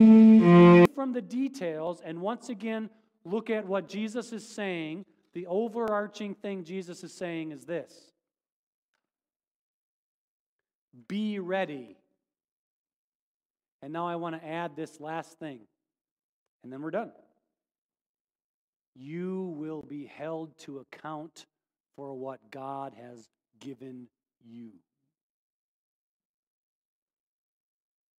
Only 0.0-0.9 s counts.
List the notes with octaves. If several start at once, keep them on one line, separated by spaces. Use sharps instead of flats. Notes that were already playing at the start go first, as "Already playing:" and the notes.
Already playing: A3
F3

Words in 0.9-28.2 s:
from the details and once again look at what Jesus is saying, the overarching thing Jesus is saying is this Be ready. And now I want to add this last thing and then we're done. You will be held to account for what God has given you.